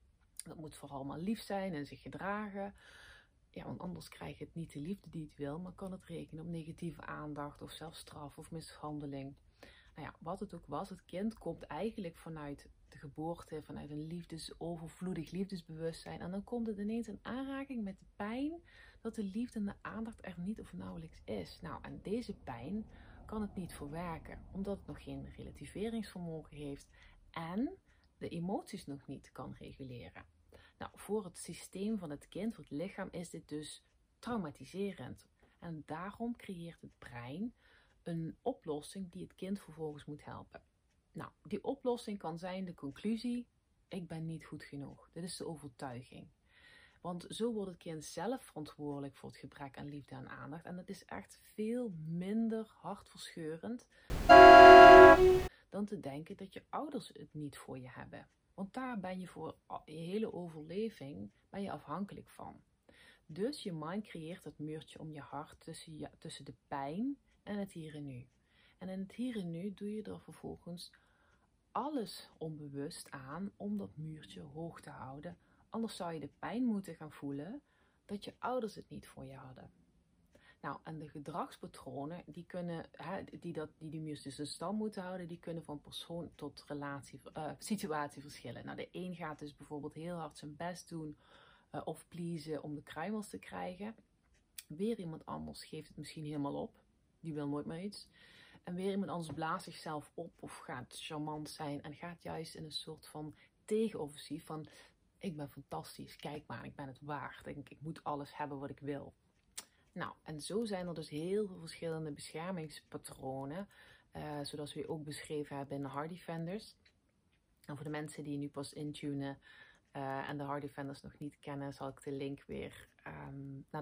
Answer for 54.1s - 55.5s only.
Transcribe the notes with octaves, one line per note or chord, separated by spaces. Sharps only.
C#4 E4 F#4 F5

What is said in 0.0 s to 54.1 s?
Dat moet vooral maar lief zijn en zich gedragen. Ja, want anders krijg je het niet de liefde die het wil, maar kan het rekenen op negatieve aandacht of zelfs straf of mishandeling. Nou ja, wat het ook was, het kind komt eigenlijk vanuit de geboorte, vanuit een liefdes, overvloedig liefdesbewustzijn. En dan komt het ineens in aanraking met de pijn dat de liefde en de aandacht er niet of nauwelijks is. Nou, en deze pijn kan het niet verwerken, omdat het nog geen relativeringsvermogen heeft en de emoties nog niet kan reguleren. Nou, voor het systeem van het kind, voor het lichaam, is dit dus traumatiserend. En daarom creëert het brein een oplossing die het kind vervolgens moet helpen. Nou, die oplossing kan zijn de conclusie: ik ben niet goed genoeg. Dit is de overtuiging. Want zo wordt het kind zelf verantwoordelijk voor het gebrek aan liefde en aandacht. En dat is echt veel minder hartverscheurend